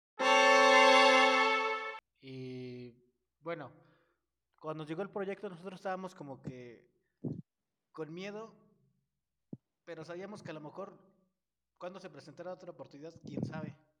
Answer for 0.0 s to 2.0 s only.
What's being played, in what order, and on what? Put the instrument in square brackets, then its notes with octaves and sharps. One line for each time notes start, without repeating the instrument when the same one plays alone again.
[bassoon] C4 [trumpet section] A4 [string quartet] C5 C#5 A5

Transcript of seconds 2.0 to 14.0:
Y bueno, cuando llegó el proyecto nosotros estábamos como que con miedo, pero sabíamos que a lo mejor cuando se presentara otra oportunidad, quién sabe.